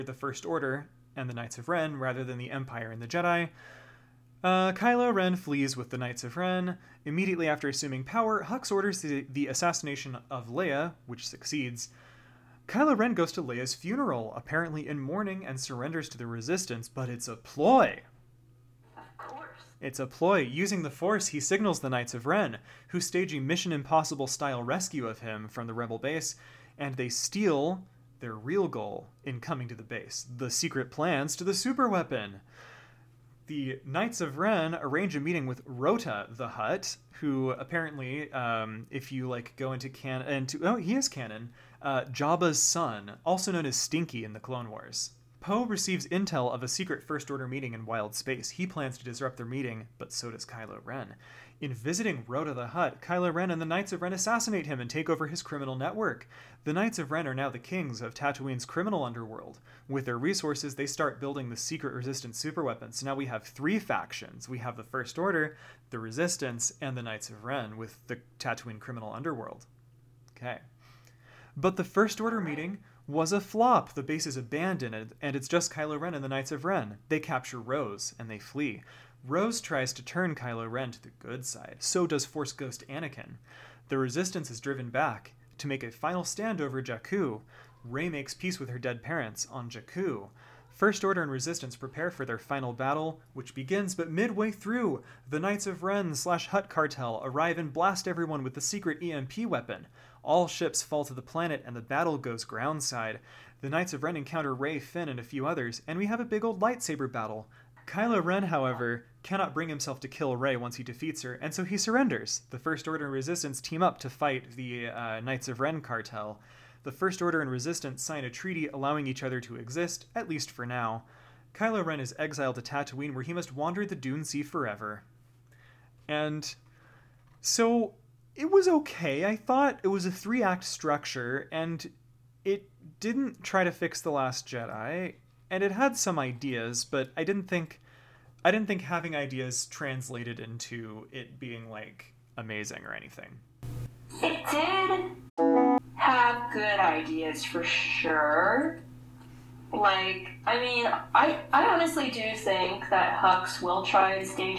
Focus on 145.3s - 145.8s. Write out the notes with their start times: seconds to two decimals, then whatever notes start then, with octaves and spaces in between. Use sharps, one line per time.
145.38 E3 C#4
145.54 B3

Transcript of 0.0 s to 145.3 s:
the First Order and the Knights of Ren rather than the Empire and the Jedi. Uh, Kylo Ren flees with the Knights of Ren. Immediately after assuming power, Hux orders the, the assassination of Leia, which succeeds. Kylo Ren goes to Leia's funeral, apparently in mourning, and surrenders to the Resistance, but it's a ploy. Of course. It's a ploy. Using the Force, he signals the Knights of Ren, who stage a Mission Impossible style rescue of him from the Rebel base, and they steal their real goal in coming to the base the secret plans to the super weapon the Knights of Ren arrange a meeting with Rotta the Hutt, who apparently, um, if you like go into canon, into oh he is canon, uh, Jabba's son, also known as Stinky in the Clone Wars. Poe receives intel of a secret First Order meeting in wild space. He plans to disrupt their meeting, but so does Kylo Ren. In visiting Rotta the Hutt, Kylo Ren and the Knights of Ren assassinate him and take over his criminal network. The Knights of Ren are now the kings of Tatooine's criminal underworld. With their resources, they start building the secret resistance superweapon. So now we have three factions. We have the First Order, the Resistance, and the Knights of Ren with the Tatooine criminal underworld. Okay. But the First Order meeting was a flop. The base is abandoned, and it's just Kylo Ren and the Knights of Ren. They capture Rose, and they flee. Rose tries to turn Kylo Ren to the good side. So does Force Ghost Anakin. The Resistance is driven back to make a final stand over Jakku. Rey makes peace with her dead parents on Jakku. First Order and Resistance prepare for their final battle, which begins, but midway through, the Knights of Ren slash Hutt cartel arrive and blast everyone with the secret EMP weapon. All ships fall to the planet and the battle goes groundside. The Knights of Ren encounter Rey, Finn, and a few others, and we have a big old lightsaber battle. Kylo Ren, however, cannot bring himself to kill Rey once he defeats her, and so he surrenders. The First Order and Resistance team up to fight the uh, Knights of Ren cartel. The First Order and Resistance sign a treaty allowing each other to exist, at least for now. Kylo Ren is exiled to Tatooine, where he must wander the Dune Sea forever. And so it was okay. I thought it was a three act structure, and it didn't try to fix the Last Jedi, and it had some ideas, but I didn't think I didn't think having ideas translated into it being like amazing or anything. It did